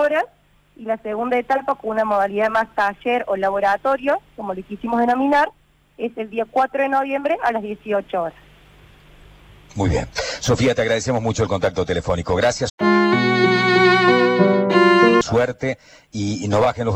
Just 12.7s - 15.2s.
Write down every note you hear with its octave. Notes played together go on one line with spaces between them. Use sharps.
G#3 F4
B2 F#4
F#3
F#3
B3
G3
F#3 F4
A#3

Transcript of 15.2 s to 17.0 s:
suerte y, no bajen los